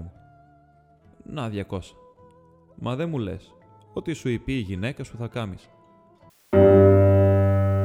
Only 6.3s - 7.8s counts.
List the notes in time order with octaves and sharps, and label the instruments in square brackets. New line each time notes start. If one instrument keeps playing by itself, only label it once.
[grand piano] G2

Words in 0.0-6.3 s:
μου. Να 200. Μα δεν μου λες. Ό,τι σου είπε η γυναίκα σου θα κάμεις.